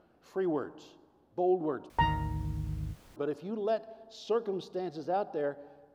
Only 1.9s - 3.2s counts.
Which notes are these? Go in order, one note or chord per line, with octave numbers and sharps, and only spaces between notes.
G#1 D2 D#3 A#5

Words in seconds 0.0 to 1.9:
free words, bold words.